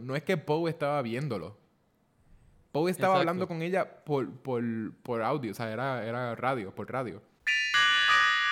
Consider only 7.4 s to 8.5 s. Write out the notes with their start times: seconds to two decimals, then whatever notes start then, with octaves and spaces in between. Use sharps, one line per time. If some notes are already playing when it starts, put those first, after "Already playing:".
7.47 A6 B6 D7 D#7 F7
7.74 D6 F#6 G#6 A#6 C7 F#7
8.08 D6 D#6 F#6 A#6 D7 D#7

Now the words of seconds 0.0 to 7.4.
No es que Poe estaba viéndolo. Poe estaba Exacto. hablando con ella por, por, por audio. O sea, era, era radio, por radio.